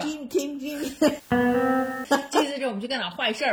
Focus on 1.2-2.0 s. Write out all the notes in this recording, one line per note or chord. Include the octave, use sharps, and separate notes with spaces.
B3
C4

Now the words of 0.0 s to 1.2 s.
Jimmy Jimmy，